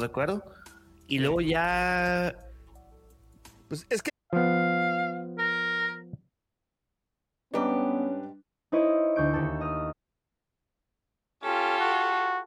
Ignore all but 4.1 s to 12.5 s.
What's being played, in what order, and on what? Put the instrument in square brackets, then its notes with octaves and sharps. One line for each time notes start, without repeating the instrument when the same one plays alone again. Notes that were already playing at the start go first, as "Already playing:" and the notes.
[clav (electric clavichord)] F3 B3 [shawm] F5
[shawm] A#4
[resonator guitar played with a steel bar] G#2 G4 [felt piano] G3 D4 B4 [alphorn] B3 [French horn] C#4
[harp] D#4 E4 C5 C#5 D#5
D2 C#6 G6 D7
D#2 A4
D#5 D#6 F6
[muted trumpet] C#4 [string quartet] F4 G4 A4
[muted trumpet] F#4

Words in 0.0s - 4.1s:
de acuerdo? Y luego ya Pues es que